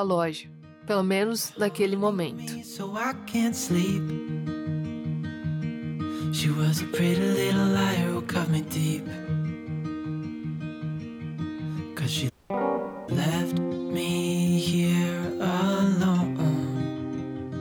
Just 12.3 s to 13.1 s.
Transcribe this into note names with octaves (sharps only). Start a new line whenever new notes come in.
G3 B3 C#4 A#4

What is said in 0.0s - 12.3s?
loja, pelo menos naquele momento. She was a pretty little liar who cut me deep. Cause she